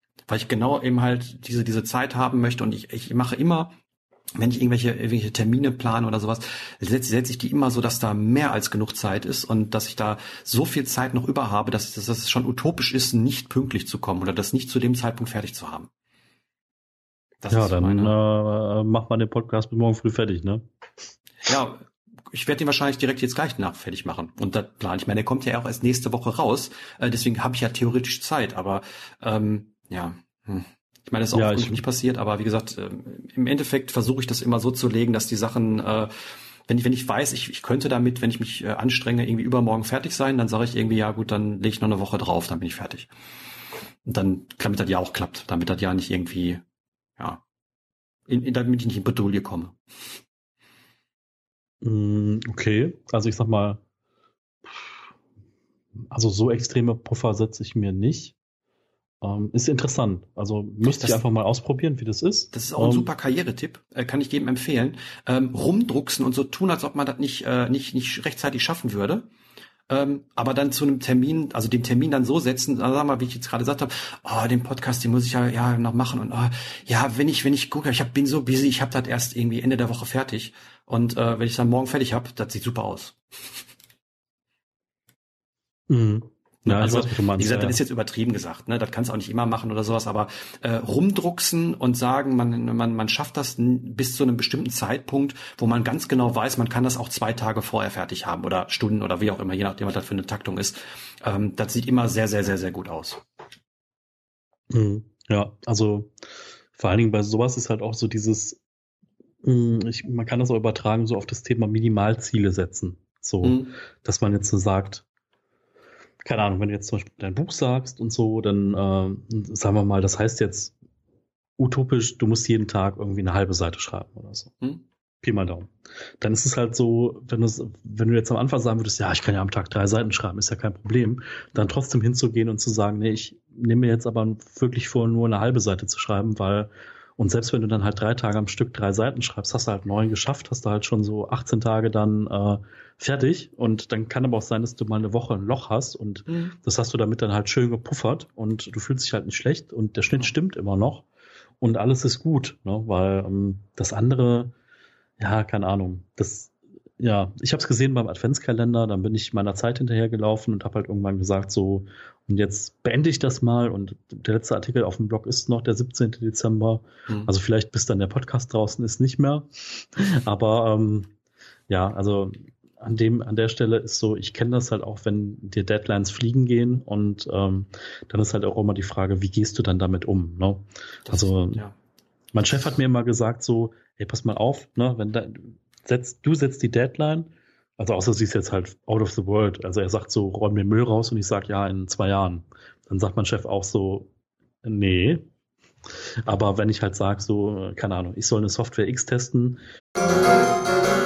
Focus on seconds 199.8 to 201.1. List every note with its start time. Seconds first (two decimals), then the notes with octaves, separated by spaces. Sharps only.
199.96 F2 G3 D6
200.09 B2 B3 C#4
200.23 B2 E3 G3 A#3 F4 G#4
200.43 C6 D#6
200.65 C#3 F#3 D4 F4
200.83 G3 A3 B3 C#4 D4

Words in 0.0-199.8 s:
Weil ich genau eben halt diese, diese Zeit haben möchte und ich, ich mache immer, wenn ich irgendwelche, irgendwelche Termine plane oder sowas, setze setz ich die immer so, dass da mehr als genug Zeit ist und dass ich da so viel Zeit noch über habe, dass, dass es schon utopisch ist, nicht pünktlich zu kommen oder das nicht zu dem Zeitpunkt fertig zu haben. Das ja, dann äh, macht man den Podcast bis morgen früh fertig, ne? Ja, ich werde den wahrscheinlich direkt jetzt gleich nach fertig machen. Und da plane ich meine, der kommt ja auch erst nächste Woche raus. Äh, deswegen habe ich ja theoretisch Zeit. Aber ähm, ja, hm. ich meine, das ist auch ja, nicht passiert. Aber wie gesagt, äh, im Endeffekt versuche ich das immer so zu legen, dass die Sachen äh, wenn ich, wenn ich weiß, ich, ich könnte damit, wenn ich mich äh, anstrenge, irgendwie übermorgen fertig sein, dann sage ich irgendwie, ja gut, dann lege ich noch eine Woche drauf, dann bin ich fertig. Und dann, damit das ja auch klappt, damit das ja nicht irgendwie, ja, in, in, damit ich nicht in Bredouille komme. Mm, okay, also ich sag mal, also so extreme Puffer setze ich mir nicht. Ähm, ist interessant. Also müsste das, ich einfach mal ausprobieren, wie das ist. Das ist auch ein ähm, super Karrieretipp, äh, kann ich jedem empfehlen. Ähm, rumdrucksen und so tun, als ob man das nicht, äh, nicht, nicht rechtzeitig schaffen würde. Ähm, aber dann zu einem Termin, also den Termin dann so setzen, also sag mal, wie ich jetzt gerade gesagt habe, oh, den Podcast, den muss ich ja, ja noch machen und oh, ja, wenn ich wenn ich gucke, ich hab, bin so busy, ich habe das erst irgendwie Ende der Woche fertig und äh, wenn ich dann morgen fertig habe, das sieht super aus. Mhm. Ja, also, weiß, meinst, wie gesagt, ja. das ist jetzt übertrieben gesagt, ne? Das kannst du auch nicht immer machen oder sowas, aber äh, rumdrucksen und sagen, man, man, man schafft das bis zu einem bestimmten Zeitpunkt, wo man ganz genau weiß, man kann das auch zwei Tage vorher fertig haben oder Stunden oder wie auch immer, je nachdem, was das für eine Taktung ist. Ähm, das sieht immer sehr, sehr, sehr, sehr gut aus. Mhm. Ja, also vor allen Dingen bei sowas ist halt auch so dieses, mh, ich, man kann das auch übertragen so auf das Thema Minimalziele setzen. So, mhm. dass man jetzt so sagt, keine Ahnung, wenn du jetzt zum Beispiel dein Buch sagst und so, dann äh, sagen wir mal, das heißt jetzt utopisch, du musst jeden Tag irgendwie eine halbe Seite schreiben oder so. Hm? Pi mal Daumen. Dann ist es halt so, wenn du, wenn du jetzt am Anfang sagen würdest, ja, ich kann ja am Tag drei Seiten schreiben, ist ja kein Problem, dann trotzdem hinzugehen und zu sagen, nee, ich nehme mir jetzt aber wirklich vor, nur eine halbe Seite zu schreiben, weil und selbst wenn du dann halt drei Tage am Stück drei Seiten schreibst, hast du halt neun geschafft, hast du halt schon so 18 Tage dann äh, fertig. Und dann kann aber auch sein, dass du mal eine Woche ein Loch hast und mhm. das hast du damit dann halt schön gepuffert und du fühlst dich halt nicht schlecht und der Schnitt stimmt immer noch und alles ist gut, ne? weil ähm, das andere, ja, keine Ahnung, das ja, ich habe es gesehen beim Adventskalender, dann bin ich meiner Zeit hinterhergelaufen und habe halt irgendwann gesagt, so, und jetzt beende ich das mal. Und der letzte Artikel auf dem Blog ist noch der 17. Dezember. Mhm. Also vielleicht bis dann der Podcast draußen ist nicht mehr. Aber ähm, ja, also an dem, an der Stelle ist so, ich kenne das halt auch, wenn dir Deadlines fliegen gehen und ähm, dann ist halt auch immer die Frage, wie gehst du dann damit um? Ne? Das, also ja. mein Chef hat mir immer gesagt so, hey, pass mal auf, ne, wenn da, setzt, du setzt die Deadline, also außer sie ist jetzt halt out of the world. Also er sagt so, räum den Müll raus und ich sag ja in zwei Jahren. Dann sagt mein Chef auch so, nee. Aber wenn ich halt sage, so, keine Ahnung, ich soll eine Software X testen